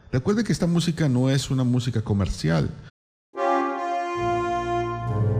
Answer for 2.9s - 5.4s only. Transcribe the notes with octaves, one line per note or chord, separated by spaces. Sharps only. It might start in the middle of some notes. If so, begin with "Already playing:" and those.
C#4 F4 G4
F4
A#1
B1 G#2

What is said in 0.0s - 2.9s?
Recuerde que esta música no es una música comercial.